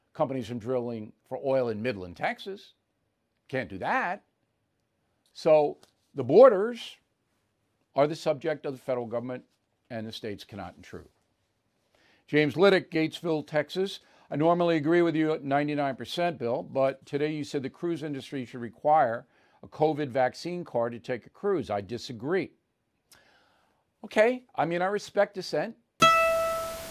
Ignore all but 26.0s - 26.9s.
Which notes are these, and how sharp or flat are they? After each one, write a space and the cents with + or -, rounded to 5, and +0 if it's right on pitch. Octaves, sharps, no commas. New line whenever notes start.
E5 -5